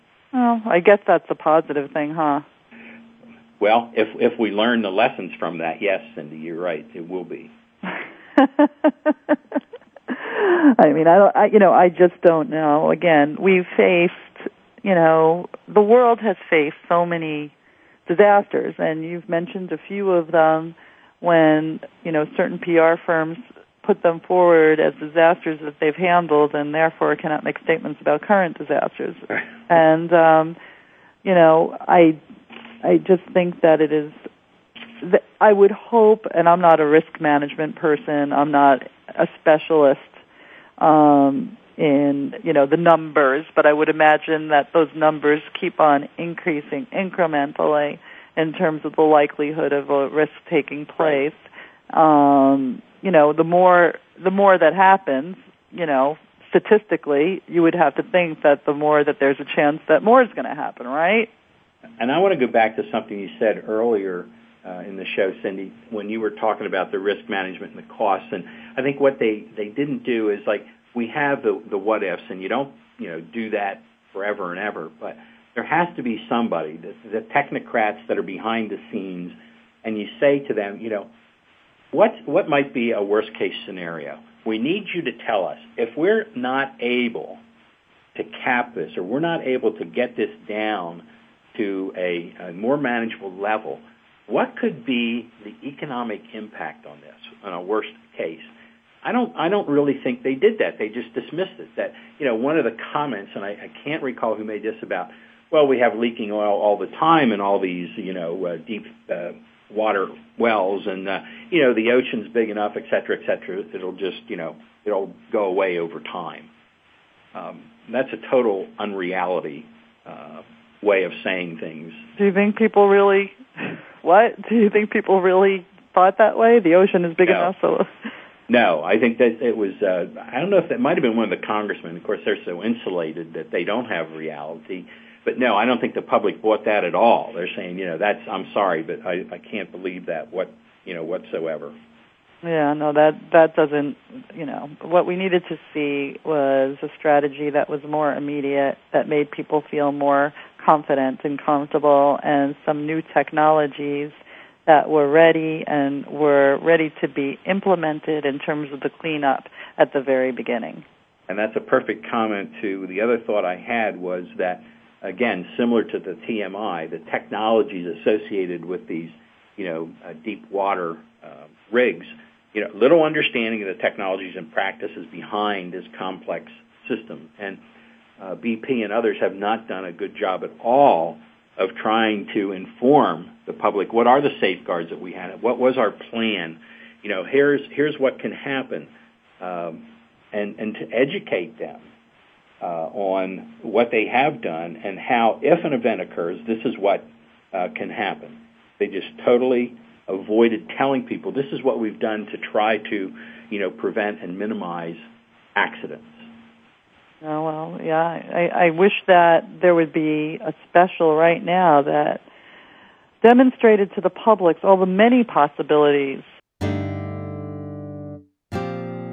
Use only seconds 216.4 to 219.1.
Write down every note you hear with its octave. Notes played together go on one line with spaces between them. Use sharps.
G2 D3 A3 D#4 G4
A#2 F3 C4 G4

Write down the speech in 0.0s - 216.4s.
Well, I guess that's a positive thing, huh? Well, if if we learn the lessons from that, yes, Cindy, you're right. It will be. I mean, I don't. I, you know, I just don't know. Again, we've faced. You know, the world has faced so many disasters, and you've mentioned a few of them when you know certain PR firms put them forward as disasters that they've handled, and therefore cannot make statements about current disasters. and um, you know, I I just think that it is. I would hope, and I'm not a risk management person. I'm not a specialist um, in you know the numbers, but I would imagine that those numbers keep on increasing incrementally in terms of the likelihood of a risk taking place. Um, you know, the more the more that happens, you know, statistically, you would have to think that the more that there's a chance that more is going to happen, right? And I want to go back to something you said earlier uh, in the show, Cindy, when you were talking about the risk management and the costs. And I think what they they didn't do is like we have the the what ifs, and you don't you know do that forever and ever, but there has to be somebody, the, the technocrats that are behind the scenes, and you say to them, you know, what what might be a worst case scenario? We need you to tell us if we're not able to cap this, or we're not able to get this down to a, a more manageable level what could be the economic impact on this on a worst case? I don't I don't really think they did that. They just dismissed it. That you know one of the comments, and I, I can't recall who made this about. Well, we have leaking oil all the time in all these you know uh, deep uh, water wells, and uh, you know the ocean's big enough, et cetera, et cetera. It'll just you know it'll go away over time. Um, that's a total unreality uh, way of saying things. Do you think people really what? Do you think people really thought that way? The ocean is big no. enough, so. No, I think that it was. Uh, I don't know if that might have been one of the congressmen. Of course, they're so insulated that they don't have reality. But no, I don't think the public bought that at all. They're saying, you know, that's. I'm sorry, but I, I can't believe that. What you know, whatsoever. Yeah, no, that that doesn't. You know, what we needed to see was a strategy that was more immediate, that made people feel more confident and comfortable and some new technologies that were ready and were ready to be implemented in terms of the cleanup at the very beginning. And that's a perfect comment to the other thought I had was that, again, similar to the TMI, the technologies associated with these, you know, uh, deep water uh, rigs, you know, little understanding of the technologies and practices behind this complex system. And uh, BP and others have not done a good job at all of trying to inform the public what are the safeguards that we had, what was our plan, you know, here's here's what can happen, um, and and to educate them uh, on what they have done and how, if an event occurs, this is what uh, can happen. They just totally avoided telling people this is what we've done to try to, you know, prevent and minimize accidents. Oh well, yeah. I, I wish that there would be a special right now that demonstrated to the public all the many possibilities